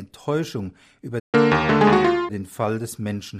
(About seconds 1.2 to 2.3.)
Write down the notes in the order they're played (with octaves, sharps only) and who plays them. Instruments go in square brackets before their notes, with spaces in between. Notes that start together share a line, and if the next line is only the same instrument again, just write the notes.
[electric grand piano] D3 A#3 A#4
D#2
D3 A3 A4
G#3 G#4
D#2
F#4
F4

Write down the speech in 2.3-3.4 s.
den Fall des Menschen